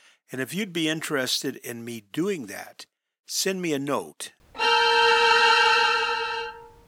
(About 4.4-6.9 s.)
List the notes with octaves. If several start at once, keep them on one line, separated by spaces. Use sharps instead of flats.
A#4 A5 E6 F6 G6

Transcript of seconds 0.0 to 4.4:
And if you'd be interested in me doing that, send me a note.